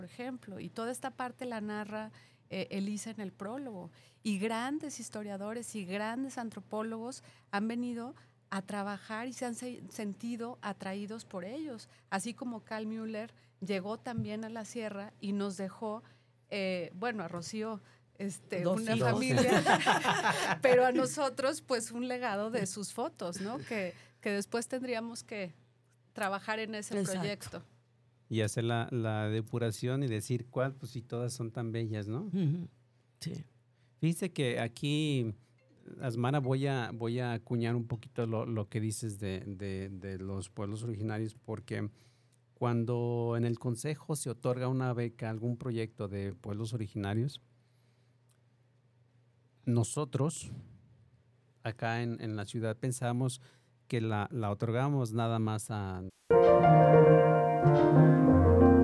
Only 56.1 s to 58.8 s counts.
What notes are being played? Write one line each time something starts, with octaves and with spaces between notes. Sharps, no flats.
F3 A#4
D5
D#3 F5
C5
A#4
C5
D3 F4
D#4
D#3 C4
F2 C4
A#3
C4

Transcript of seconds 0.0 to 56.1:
ejemplo, y toda esta parte la narra eh, Elisa en el prólogo. Y grandes historiadores y grandes antropólogos han venido a trabajar y se han sentido atraídos por ellos, así como Carl Müller llegó también a la sierra y nos dejó, eh, bueno, a Rocío, este, una familia, pero a nosotros pues un legado de sus fotos, ¿no? Que, que después tendríamos que trabajar en ese proyecto. Y hacer la, depuración y decir cuál, pues si todas son tan bellas, ¿no? Sí. Fíjese que aquí Asmara, voy a, voy a acuñar un poquito lo, que dices de, los pueblos originarios, porque cuando en el Consejo se otorga una beca a algún proyecto de pueblos originarios, nosotros, acá en, la ciudad, pensábamos que la, la otorgábamos nada más a,